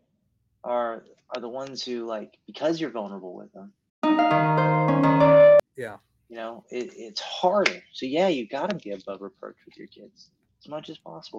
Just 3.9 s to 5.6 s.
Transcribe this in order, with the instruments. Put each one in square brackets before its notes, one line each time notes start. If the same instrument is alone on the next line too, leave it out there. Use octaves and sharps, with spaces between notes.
[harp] D#4
F5
D#3
C5
C#4
D#3
D5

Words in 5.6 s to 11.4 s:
Yeah. You know, it, it's harder. So yeah, you got to be above reproach with your kids as much as possible